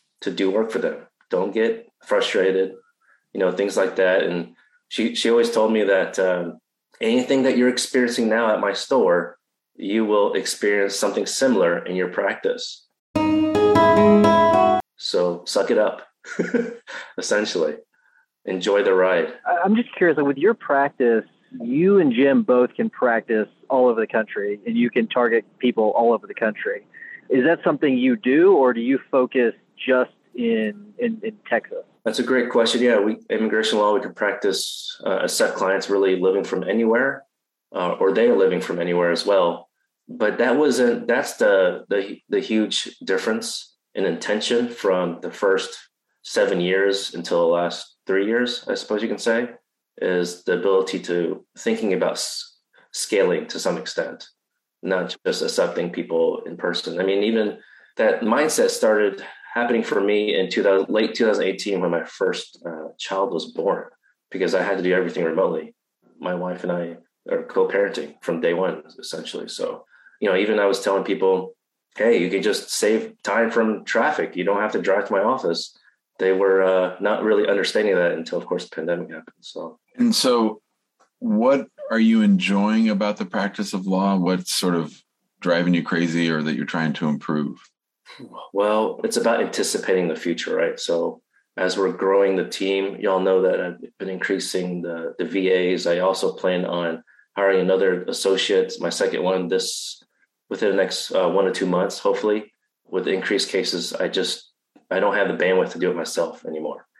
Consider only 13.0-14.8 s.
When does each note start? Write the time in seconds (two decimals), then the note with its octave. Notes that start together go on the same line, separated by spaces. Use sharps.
13.15 D#4
13.55 G#4
13.75 E4
13.97 G#3
14.24 E4
14.53 F#4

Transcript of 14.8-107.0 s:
So suck it up, essentially. Enjoy the ride. I'm just curious, with your practice, you and Jim both can practice all over the country and you can target people all over the country. Is that something you do or do you focus just in, in, in Texas? That's a great question. Yeah, we immigration law, we can practice uh, set clients really living from anywhere uh, or they are living from anywhere as well. But that wasn't, that's the, the, the huge difference in intention from the first seven years until the last three years, I suppose you can say is the ability to thinking about scaling to some extent, not just accepting people in person. I mean, even that mindset started happening for me in 2000, late 2018 when my first uh, child was born, because I had to do everything remotely. My wife and I are co-parenting from day one, essentially. So, you know, even I was telling people, hey, you can just save time from traffic. You don't have to drive to my office they were uh, not really understanding that until, of course, the pandemic happened. So, and so, what are you enjoying about the practice of law? What's sort of driving you crazy, or that you're trying to improve? Well, it's about anticipating the future, right? So, as we're growing the team, y'all know that I've been increasing the the VAs. I also plan on hiring another associate, my second one, this within the next uh, one or two months, hopefully. With increased cases, I just I don't have the bandwidth to do it myself anymore.